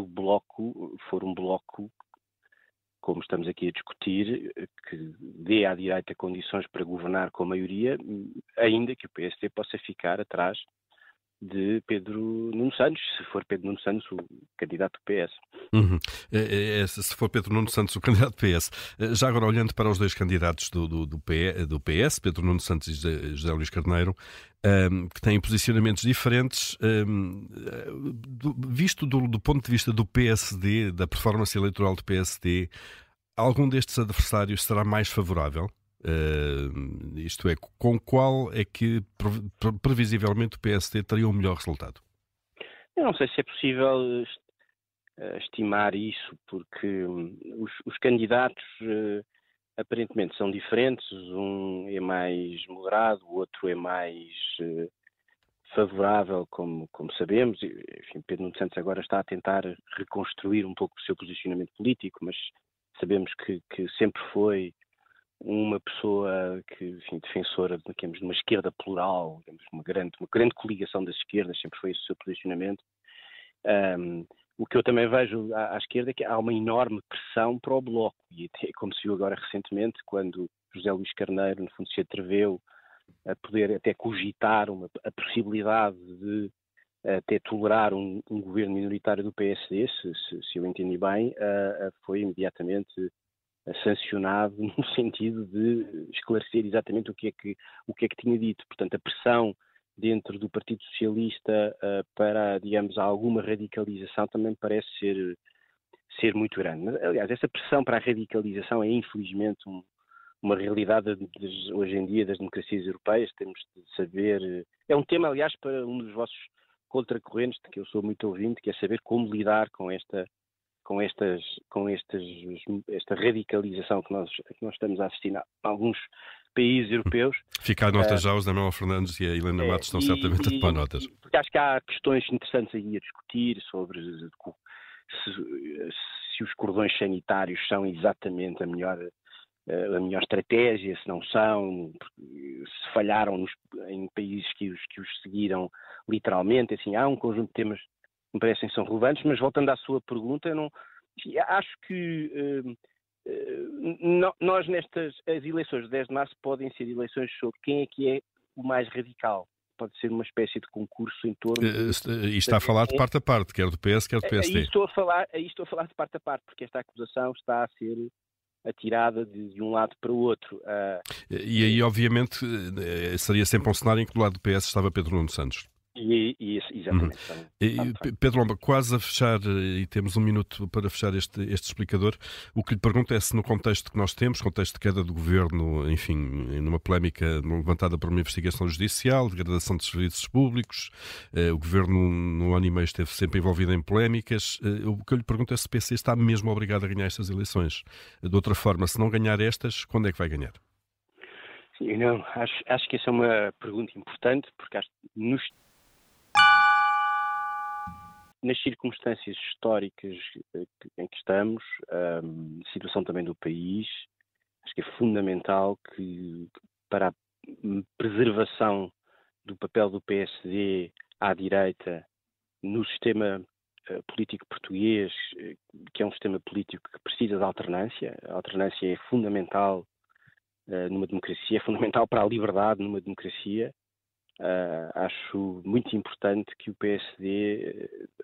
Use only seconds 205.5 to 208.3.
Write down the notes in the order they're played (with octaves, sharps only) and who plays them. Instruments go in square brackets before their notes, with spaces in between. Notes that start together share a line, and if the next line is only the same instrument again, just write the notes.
[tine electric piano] G#5 D6 F#6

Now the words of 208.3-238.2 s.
nas circunstâncias históricas em que estamos, um, a situação também do país, acho que é fundamental que para a preservação do papel do PSD à direita no sistema uh, político português, uh, que é um sistema político que precisa de alternância. A alternância é fundamental uh, numa democracia, é fundamental para a liberdade numa democracia Uh, acho muito importante que o PSD uh,